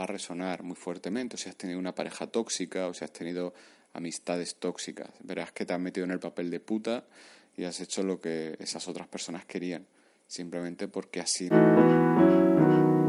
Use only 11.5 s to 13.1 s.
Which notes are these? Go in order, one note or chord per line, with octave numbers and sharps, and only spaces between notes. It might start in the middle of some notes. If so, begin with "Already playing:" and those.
Already playing: E3 A3 D#4 F#4
E3 B3 F#4
F#3 C#4 E4
D#3 F#3 B3 F#4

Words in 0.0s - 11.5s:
a resonar muy fuertemente. O si has tenido una pareja tóxica o si has tenido amistades tóxicas. Verás que te has metido en el papel de puta y has hecho lo que esas otras personas querían, simplemente porque así